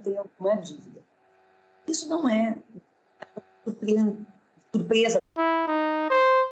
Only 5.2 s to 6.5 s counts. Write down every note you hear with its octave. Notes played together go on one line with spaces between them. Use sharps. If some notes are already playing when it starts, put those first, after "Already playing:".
E4
D#4
C5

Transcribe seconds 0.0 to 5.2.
que tem alguma dívida. Isso não é surpresa